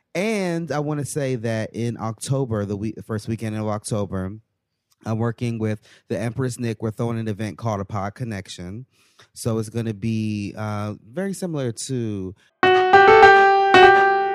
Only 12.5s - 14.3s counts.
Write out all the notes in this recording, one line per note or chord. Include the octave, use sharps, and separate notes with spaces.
F#4
G4
A4
G4
F#4
G4